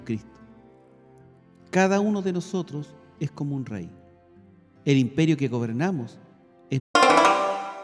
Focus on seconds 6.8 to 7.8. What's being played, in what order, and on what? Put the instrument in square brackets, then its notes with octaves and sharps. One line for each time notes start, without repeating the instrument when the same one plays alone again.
[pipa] F4
C4
E3
E4
G3